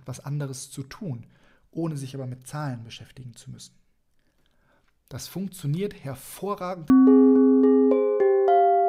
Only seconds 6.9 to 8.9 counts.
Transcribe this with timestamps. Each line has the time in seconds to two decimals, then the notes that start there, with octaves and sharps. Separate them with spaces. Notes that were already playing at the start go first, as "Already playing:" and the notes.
Already playing: C4
7.07 G#4
7.36 C4
7.63 G#4
7.91 C5
8.20 G4
8.48 F5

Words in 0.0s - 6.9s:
was anderes zu tun, ohne sich aber mit Zahlen beschäftigen zu müssen. Das funktioniert hervorragend